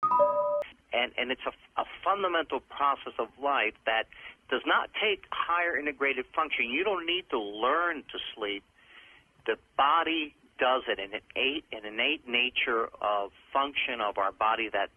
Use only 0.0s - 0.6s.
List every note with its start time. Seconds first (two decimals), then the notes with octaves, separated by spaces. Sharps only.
0.03 D#6
0.11 B5
0.19 D5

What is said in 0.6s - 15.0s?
and and it's a, a fundamental process of life that does not take higher integrated function. You don't need to learn to sleep. The body does it, an innate, an innate nature of function of our body that,